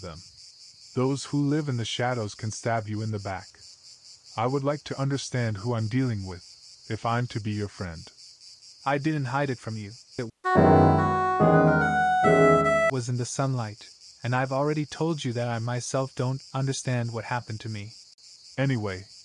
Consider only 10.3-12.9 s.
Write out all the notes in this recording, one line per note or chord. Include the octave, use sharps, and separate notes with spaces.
F#4
F#2 D#3 G#3 B3 E4
F#4
E2 D#3 G#3 C#4 G#4
B4
A#4
F#5
E2 D#3 G#3 C#4 G#4 E5
E5